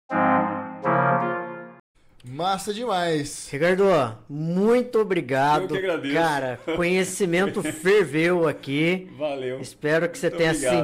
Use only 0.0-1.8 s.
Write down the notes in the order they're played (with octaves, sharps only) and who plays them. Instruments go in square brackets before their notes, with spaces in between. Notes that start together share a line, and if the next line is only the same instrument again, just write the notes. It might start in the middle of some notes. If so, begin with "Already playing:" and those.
[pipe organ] G#2 F3 G#3 C4
C#3 F3 A#3 E4
F4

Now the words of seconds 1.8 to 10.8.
Massa demais. Ricardo, muito obrigado. Eu que agradeço. Cara, conhecimento ferveu aqui. Valeu. Espero que você Muito tenha se obrigado.